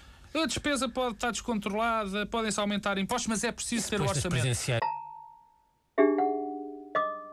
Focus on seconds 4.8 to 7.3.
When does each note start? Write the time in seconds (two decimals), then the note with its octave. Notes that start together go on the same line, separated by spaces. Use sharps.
4.82 A5 A#5
5.98 D4 D#4 G4 G#4 E5
6.18 F#5
6.95 D#5 D6 D#6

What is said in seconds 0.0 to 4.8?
A despesa pode estar descontrolada, podem-se aumentar impostos, mas é preciso ter o orçamento.